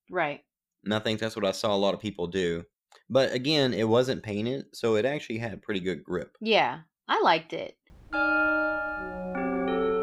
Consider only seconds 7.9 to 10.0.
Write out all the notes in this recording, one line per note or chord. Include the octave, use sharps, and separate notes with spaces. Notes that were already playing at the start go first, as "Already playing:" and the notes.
D#4 D5 G#5 F6
F#3
C4 G4
A4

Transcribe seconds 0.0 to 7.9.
right And I think that's what I saw a lot of people do. But again, it wasn't painted, so it actually had pretty good grip. Yeah, I liked it.